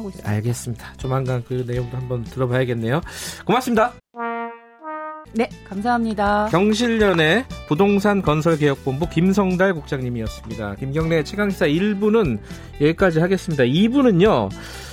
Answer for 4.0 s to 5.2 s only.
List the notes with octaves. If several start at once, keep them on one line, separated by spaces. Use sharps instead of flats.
A#3
D#4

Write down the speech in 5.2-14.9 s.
네, 감사합니다. 경실련의 부동산 건설개혁본부 김성달 국장님이었습니다. 김경래 최강시사 1부는 여기까지 하겠습니다. 2부는요.